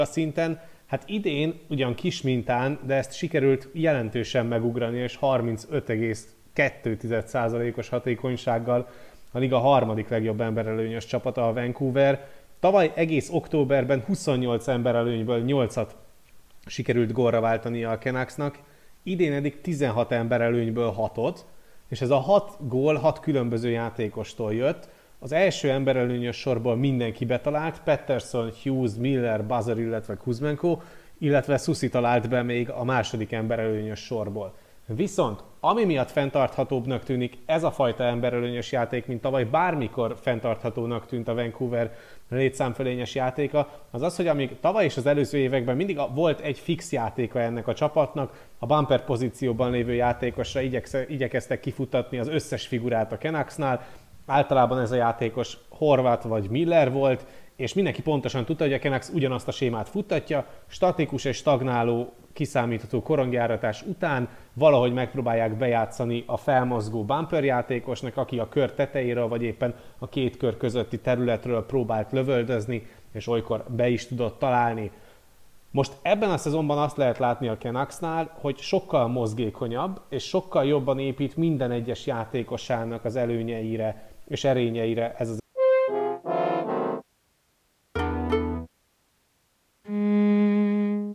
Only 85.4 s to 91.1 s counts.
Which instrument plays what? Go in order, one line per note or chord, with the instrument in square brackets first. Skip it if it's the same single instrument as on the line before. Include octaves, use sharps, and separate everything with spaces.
[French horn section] C5
C3 F3 G#4
D3 E3 F#3 C4 E4 F4
B2 D#3 F#3 G3 A3 C4
[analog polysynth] E2 B3 [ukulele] D4 A#4
[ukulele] D4 A4
[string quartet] G#3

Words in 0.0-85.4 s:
szinten. Hát idén ugyan kis mintán, de ezt sikerült jelentősen megugrani, és 35,2%-os hatékonysággal a liga harmadik legjobb emberelőnyös csapata a Vancouver. Tavaly egész októberben 28 emberelőnyből 8-at sikerült gólra váltani a Canucksnak, idén eddig 16 ember előnyből 6-ot, és ez a 6 gól 6 különböző játékostól jött. Az első ember előnyös sorból mindenki betalált, Patterson, Hughes, Miller, Buzzer, illetve Kuzmenko, illetve Susi talált be még a második ember előnyös sorból. Viszont ami miatt fenntarthatóbbnak tűnik ez a fajta emberelőnyös játék, mint tavaly bármikor fenntarthatónak tűnt a Vancouver létszámfölényes játéka, az az, hogy amíg tavaly és az előző években mindig volt egy fix játéka ennek a csapatnak, a bumper pozícióban lévő játékosra igyekeztek kifutatni az összes figurát a Canucksnál, általában ez a játékos Horváth vagy Miller volt, és mindenki pontosan tudta, hogy a Canucks ugyanazt a sémát futtatja, statikus és stagnáló kiszámítható korongjáratás után valahogy megpróbálják bejátszani a felmozgó bumper játékosnak, aki a kör tetejéről vagy éppen a két kör közötti területről próbált lövöldözni, és olykor be is tudott találni. Most ebben a szezonban azt lehet látni a Canucksnál, hogy sokkal mozgékonyabb, és sokkal jobban épít minden egyes játékosának az előnyeire, és erényeire ez az